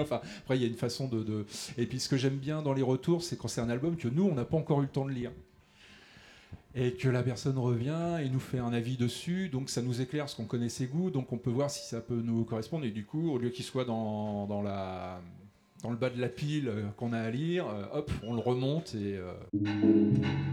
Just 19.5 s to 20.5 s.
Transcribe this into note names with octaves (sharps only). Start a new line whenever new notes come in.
G#2
G#3 C#4 E4
F#1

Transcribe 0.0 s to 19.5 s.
Enfin, après, il y a une façon de, Et puis, ce que j'aime bien dans les retours, c'est quand c'est un album que nous, on n'a pas encore eu le temps de lire. Et que la personne revient et nous fait un avis dessus, donc ça nous éclaire ce qu'on connaît ses goûts, donc on peut voir si ça peut nous correspondre. Et du coup, au lieu qu'il soit dans, dans, la, dans le bas de la pile euh, qu'on a à lire, euh, hop, on le remonte et, euh,